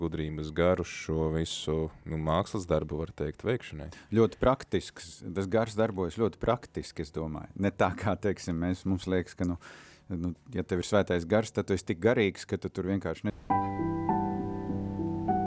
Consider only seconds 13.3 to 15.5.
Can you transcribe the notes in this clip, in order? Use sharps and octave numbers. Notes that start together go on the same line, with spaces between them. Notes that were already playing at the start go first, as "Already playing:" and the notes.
G2 G5 B5
E3
G3 F#5 A5
G2
G2
E3
G3 F#5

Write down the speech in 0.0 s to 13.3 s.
gudrības garu šo visu nu, mākslas darbu, var teikt, veikšanai. Ļoti praktisks, tas gars darbojas ļoti praktiski, es domāju. Ne tā kā, teiksim, mēs, mums liekas, ka, nu, nu, ja tev ir svētais gars, tad tu esi tik garīgs, ka tu tur vienkārši,